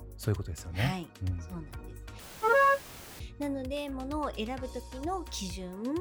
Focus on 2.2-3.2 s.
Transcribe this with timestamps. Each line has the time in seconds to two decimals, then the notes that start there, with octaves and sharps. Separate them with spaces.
2.43 A4
2.48 A#4
2.54 C#5